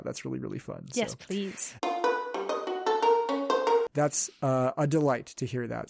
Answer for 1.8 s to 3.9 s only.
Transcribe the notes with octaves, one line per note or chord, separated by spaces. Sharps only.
F4
B4
G3
D#5
F#4
A4
A#4
C#4
C5
A#4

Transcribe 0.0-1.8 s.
That's really, really fun. Yes, So please.